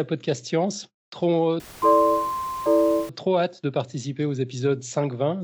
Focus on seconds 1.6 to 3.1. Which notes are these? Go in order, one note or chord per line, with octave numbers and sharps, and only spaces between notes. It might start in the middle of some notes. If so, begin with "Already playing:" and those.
E4 A4 D5 C6
E4 A4 D5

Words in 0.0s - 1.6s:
Podcast Science. Trop,